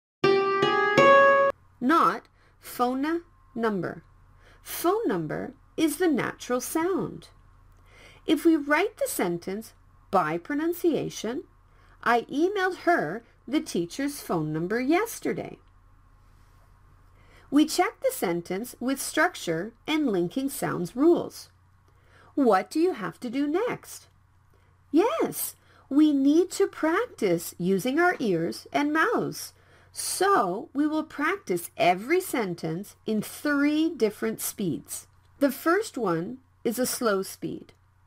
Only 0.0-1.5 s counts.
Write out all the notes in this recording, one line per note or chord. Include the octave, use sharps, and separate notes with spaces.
G4
G#4
C#5